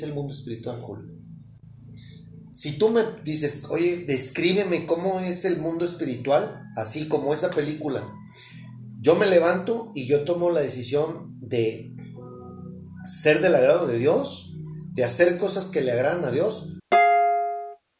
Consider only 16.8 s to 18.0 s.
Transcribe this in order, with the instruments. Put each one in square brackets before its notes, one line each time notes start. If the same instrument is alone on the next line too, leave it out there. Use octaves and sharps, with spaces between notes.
[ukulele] G#4 F5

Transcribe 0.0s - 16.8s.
el mundo espiritual, cool. Si tú me dices, oye, descríbeme cómo es el mundo espiritual, así como esa película, yo me levanto y yo tomo la decisión de ser del agrado de Dios, de hacer cosas que le agradan a Dios,